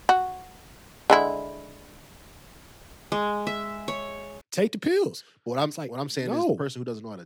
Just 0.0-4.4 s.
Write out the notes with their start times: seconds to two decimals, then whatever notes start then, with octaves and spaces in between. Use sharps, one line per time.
0.09 F#4
1.10 D3 G#3 E4
3.12 G#3
3.47 E5
3.88 C#5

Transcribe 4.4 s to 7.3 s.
"Take the pills." But what I'm It's like, what I'm saying is the person who doesn't know how to